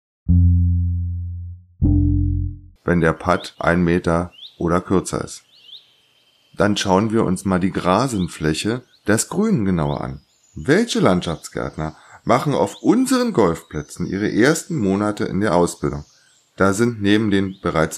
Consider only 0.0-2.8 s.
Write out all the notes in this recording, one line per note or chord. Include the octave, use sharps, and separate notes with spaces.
F2
F1 G3 D4